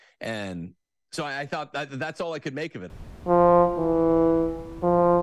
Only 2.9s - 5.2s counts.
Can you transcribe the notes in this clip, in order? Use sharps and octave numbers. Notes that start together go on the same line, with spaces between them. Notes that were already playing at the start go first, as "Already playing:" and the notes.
F3
E3
F3